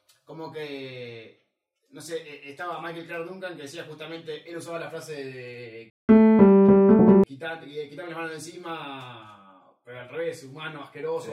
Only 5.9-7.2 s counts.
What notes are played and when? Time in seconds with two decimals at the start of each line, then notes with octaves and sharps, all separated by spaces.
6.09 A3
6.39 G3
6.68 G3
6.89 A3
6.99 F#3
7.08 G3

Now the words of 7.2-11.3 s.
quitar, quitarme las manos de encima, pero al revés, humano, asqueroso, Sí.